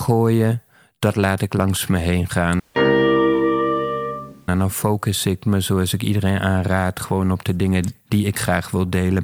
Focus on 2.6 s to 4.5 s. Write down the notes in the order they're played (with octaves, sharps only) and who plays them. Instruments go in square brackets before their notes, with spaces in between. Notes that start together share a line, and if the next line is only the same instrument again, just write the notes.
[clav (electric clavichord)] C#2 C3 [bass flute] E4 [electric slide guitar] A#4 [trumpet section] D5